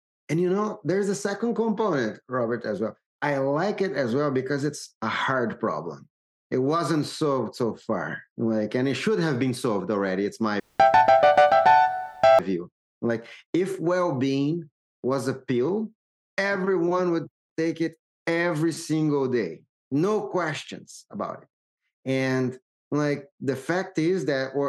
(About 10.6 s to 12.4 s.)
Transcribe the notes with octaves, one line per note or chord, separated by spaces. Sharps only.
E5 G5
F#5 A5
E5 G5
D5 F#5
D5 F#5
E5 G5
F#5 A5
E5 G5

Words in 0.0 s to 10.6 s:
And you know, there's a second component, Robert, as well. I like it as well because it's a hard problem it wasn't solved so far like and it should have been solved already it's my